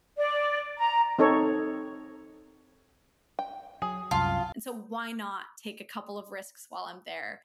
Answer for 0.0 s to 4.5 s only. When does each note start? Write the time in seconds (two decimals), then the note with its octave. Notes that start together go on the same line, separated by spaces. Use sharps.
0.18 D5
0.77 A#5
1.19 C4 D#4 A4 C#5
3.39 G5
3.82 F#3 G#4
4.11 C2 F#2 F4 A5